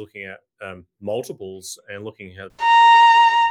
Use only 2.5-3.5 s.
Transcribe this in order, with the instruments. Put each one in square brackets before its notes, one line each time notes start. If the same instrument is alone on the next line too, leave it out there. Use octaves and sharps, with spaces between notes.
[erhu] A#5